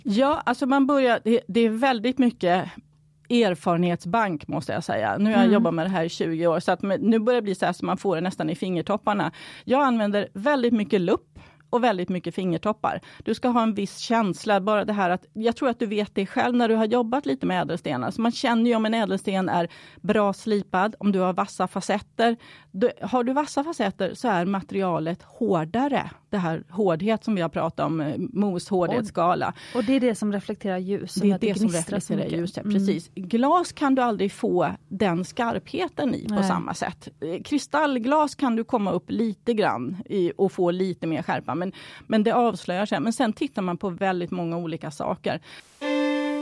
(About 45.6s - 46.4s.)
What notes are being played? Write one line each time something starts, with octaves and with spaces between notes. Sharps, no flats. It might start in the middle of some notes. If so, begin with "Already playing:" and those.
D4 C5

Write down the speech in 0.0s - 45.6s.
Ja, alltså man börjar, det, det är väldigt mycket erfarenhetsbank måste jag säga. Nu har jag mm. jobbat med det här i 20 år, så att nu börjar det bli så att man får det nästan i fingertopparna. Jag använder väldigt mycket lupp och väldigt mycket fingertoppar. Du ska ha en viss känsla, bara det här att, jag tror att du vet det själv när du har jobbat lite med ädelstenar. Så man känner ju om en ädelsten är bra slipad, om du har vassa facetter. Du, har du vassa facetter så är materialet hårdare det här hårdhet som vi har pratat om, eh, mos hårdhetsskala. Och det är det som reflekterar ljus? Det är det som reflekterar ljus, ja, precis. Mm. Glas kan du aldrig få den skarpheten i på Nej. samma sätt. Eh, kristallglas kan du komma upp lite grann i, och få lite mer skärpa, men, men det avslöjar sig. Men sen tittar man på väldigt många olika saker.